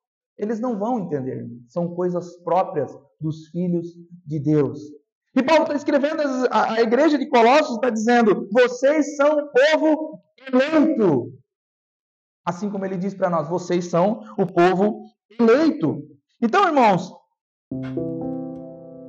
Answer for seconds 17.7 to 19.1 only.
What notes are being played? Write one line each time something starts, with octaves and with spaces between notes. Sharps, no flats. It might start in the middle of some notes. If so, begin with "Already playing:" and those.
C3
E3
C4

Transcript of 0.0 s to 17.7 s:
Eles não vão entender. São coisas próprias dos filhos de Deus. E Paulo está escrevendo, a, a igreja de Colossos está dizendo: vocês são o povo eleito. Assim como ele diz para nós: vocês são o povo eleito. Então, irmãos,